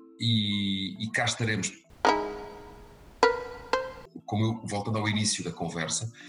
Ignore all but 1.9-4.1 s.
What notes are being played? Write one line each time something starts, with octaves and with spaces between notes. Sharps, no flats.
G#3 D#4 E4
A#4 B4
C5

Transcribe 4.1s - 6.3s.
como eu, voltando ao início da conversa,